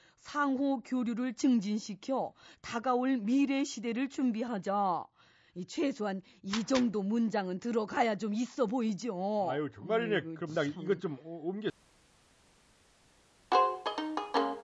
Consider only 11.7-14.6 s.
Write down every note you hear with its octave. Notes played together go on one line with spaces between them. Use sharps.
F#4 G#4 C5
G#4 D#5
D#4
G#4
G#3 A#3 C#4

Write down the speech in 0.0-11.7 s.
상호 교류를 증진시켜 다가올 미래 시대를 준비하자. 이 최소한 이 정도 문장은 들어가야 좀 있어 보이죠. 아유 정말이네. 아이고, 그럼 나 참. 이것 좀 오- 옮겨